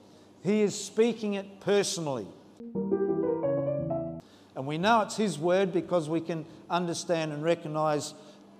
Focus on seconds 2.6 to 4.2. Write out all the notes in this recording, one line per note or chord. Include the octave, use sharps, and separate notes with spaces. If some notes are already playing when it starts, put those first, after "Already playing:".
Already playing: A#3
G3 A#4
G4
E3 G4
B4
A#4
C#3 C#5
C#5
D5
E2
E5